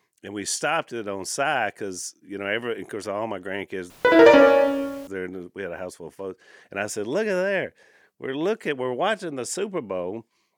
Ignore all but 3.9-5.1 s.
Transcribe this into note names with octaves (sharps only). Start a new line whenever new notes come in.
B4
E4
A#4
D5
C#4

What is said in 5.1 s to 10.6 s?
there and we had a house full of folks and I said look at there we're looking we're watching the Super Bowl